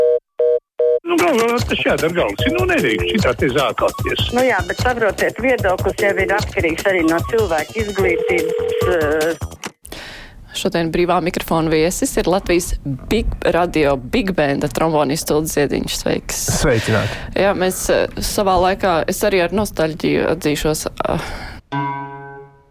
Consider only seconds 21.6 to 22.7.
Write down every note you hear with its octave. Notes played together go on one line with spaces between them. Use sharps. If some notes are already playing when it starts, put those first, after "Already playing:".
C#3